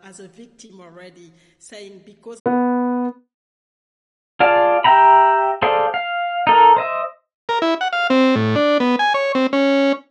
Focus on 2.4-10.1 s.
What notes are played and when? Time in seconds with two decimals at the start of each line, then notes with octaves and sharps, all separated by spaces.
2.46 B3
4.40 F4 G#4 D5 F5 A5
4.84 G4 E5 G5 A#5 B5
5.62 G#4 A4 C5 D5 F5
5.94 F5
6.47 D#4 A4 A#4
6.77 C5 D#5 E5
7.49 A#4
7.62 E4
7.81 F#5
7.93 F5
8.10 C4
8.36 A2
8.56 D4
8.80 B3
8.99 G#5
9.14 C#5
9.35 C4
9.53 C#4